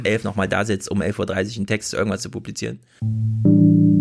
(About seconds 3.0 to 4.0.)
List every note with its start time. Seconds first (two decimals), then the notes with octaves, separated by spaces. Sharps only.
3.02 A2
3.45 E3 G3 D4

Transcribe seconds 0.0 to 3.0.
elf nochmal da sitzt, um 11.30 Uhr einen Text irgendwas zu publizieren,